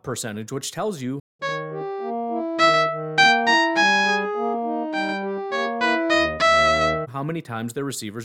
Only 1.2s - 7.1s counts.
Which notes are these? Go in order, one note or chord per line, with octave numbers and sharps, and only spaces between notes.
D#3 C#5
G4
A#3
E4
D#3 E5
D#3
A#3 G5
E4 A#5
G3 G#5
G#4
A#3
D#4
G3 G5
G4
A#3 C#5
E4 B4
D#2 D#5
D#2 E5
D#3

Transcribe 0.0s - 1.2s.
percentage, which tells you